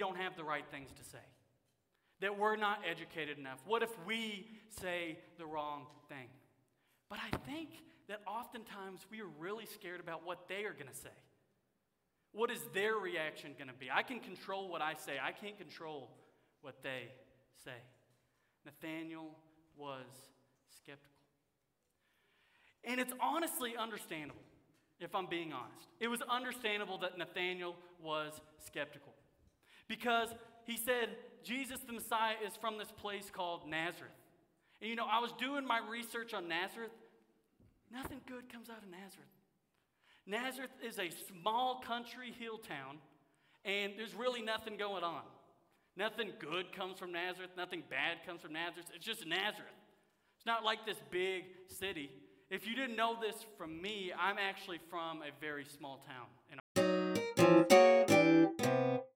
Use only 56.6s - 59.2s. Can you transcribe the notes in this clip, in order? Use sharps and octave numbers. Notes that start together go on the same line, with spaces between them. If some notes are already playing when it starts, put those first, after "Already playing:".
F#3 D#4
A#4
E3 F3 C#4
A#3 F#4 G#4 C#5 F#5 A#5
E3 D4 G4
C3 B3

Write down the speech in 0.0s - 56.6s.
don't have the right things to say, that we're not educated enough. What if we say the wrong thing? But I think that oftentimes we are really scared about what they are going to say. What is their reaction going to be? I can control what I say, I can't control what they say. Nathaniel was skeptical. And it's honestly understandable if I'm being honest. It was understandable that Nathanael was skeptical because he said, Jesus the Messiah is from this place called Nazareth. And you know, I was doing my research on Nazareth. Nothing good comes out of Nazareth. Nazareth is a small country hill town, and there's really nothing going on. Nothing good comes from Nazareth, nothing bad comes from Nazareth. It's just Nazareth. It's not like this big city. If you didn't know this from me, I'm actually from a very small town in